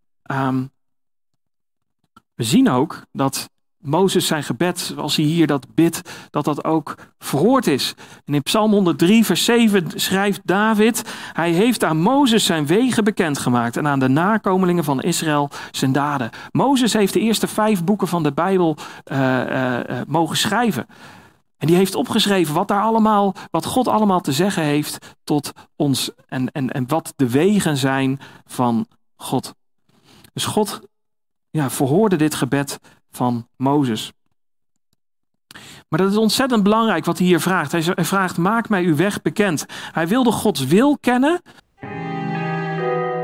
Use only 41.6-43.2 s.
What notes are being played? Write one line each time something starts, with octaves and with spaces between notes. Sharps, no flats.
C#3 E3 G#3 G4 G#4
D#4 G#5
F#4 B4 D#5 F#5